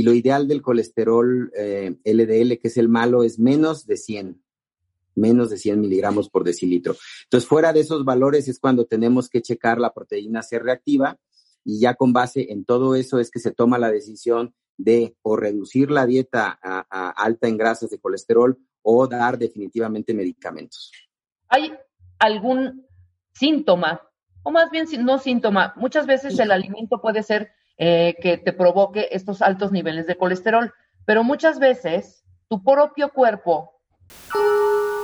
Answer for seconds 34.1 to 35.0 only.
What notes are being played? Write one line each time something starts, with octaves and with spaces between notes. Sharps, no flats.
G#4 A5 A#5 D6 E6 F#6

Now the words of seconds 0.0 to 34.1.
lo ideal del colesterol LDL, eh, que es el malo, es menos de 100 menos de 100 miligramos por decilitro. Entonces, fuera de esos valores es cuando tenemos que checar la proteína C reactiva y ya con base en todo eso es que se toma la decisión de o reducir la dieta a, alta en grasas de colesterol o dar definitivamente medicamentos. ¿Hay algún síntoma, o más bien no síntoma? Muchas veces el alimento puede ser eh, que te provoque estos altos niveles de colesterol, pero muchas veces tu propio cuerpo